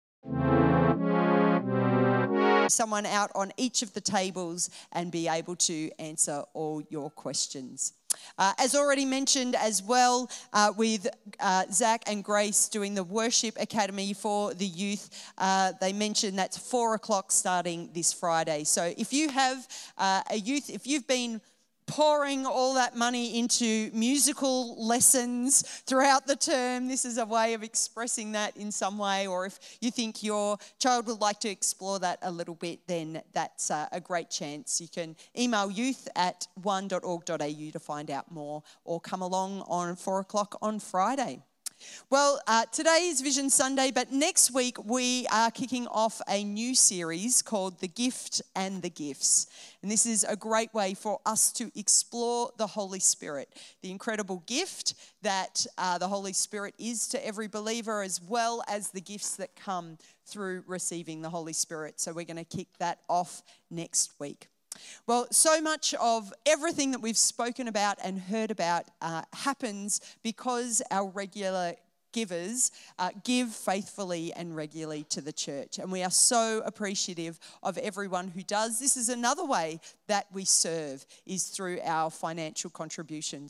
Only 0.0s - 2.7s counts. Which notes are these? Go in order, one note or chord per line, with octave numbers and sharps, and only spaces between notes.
E2 C#3 E3 A3 C4
F3 G#3 C#4
B2 G3 C4
G#3 C#4 F#4 A#4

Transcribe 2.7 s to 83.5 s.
someone out on each of the tables and be able to answer all your questions. Uh, as already mentioned, as well, uh, with uh, Zach and Grace doing the Worship Academy for the youth, uh, they mentioned that's four o'clock starting this Friday. So if you have uh, a youth, if you've been pouring all that money into musical lessons throughout the term. This is a way of expressing that in some way. Or if you think your child would like to explore that a little bit, then that's uh, a great chance. You can email youth at one.org.au to find out more or come along on four o'clock on Friday. Well, uh, today is Vision Sunday, but next week we are kicking off a new series called The Gift and the Gifts. And this is a great way for us to explore the Holy Spirit, the incredible gift that uh, the Holy Spirit is to every believer, as well as the gifts that come through receiving the Holy Spirit. So we're going to kick that off next week. Well, so much of everything that we've spoken about and heard about uh, happens because our regular givers uh, give faithfully and regularly to the church. And we are so appreciative of everyone who does. This is another way that we serve is through our financial contribution.